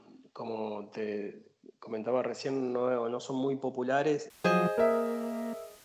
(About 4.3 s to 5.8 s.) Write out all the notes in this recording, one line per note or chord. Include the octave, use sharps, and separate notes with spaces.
F3 F#3 G#4 C5 D#5
A#3 A#4 E5